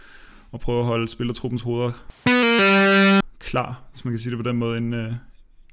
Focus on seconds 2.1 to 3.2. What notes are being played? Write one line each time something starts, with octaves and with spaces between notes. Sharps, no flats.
B3
A#3
G3